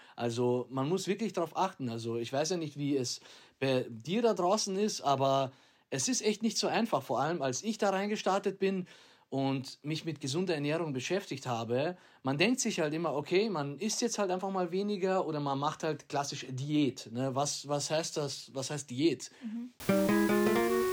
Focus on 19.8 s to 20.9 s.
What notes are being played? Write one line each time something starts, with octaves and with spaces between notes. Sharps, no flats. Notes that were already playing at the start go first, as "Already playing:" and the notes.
G3 D#4
G#3 E4
G#3 F4
A3
A#3
F#4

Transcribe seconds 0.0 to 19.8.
Also man muss wirklich darauf achten. Also ich weiß ja nicht, wie es bei dir da draußen ist, aber es ist echt nicht so einfach. Vor allem, als ich da reingestartet bin und mich mit gesunder Ernährung beschäftigt habe, man denkt sich halt immer, okay, man isst jetzt halt einfach mal weniger oder man macht halt klassisch Diät. Ne? Was, was heißt das? Was heißt Diät? Mhm.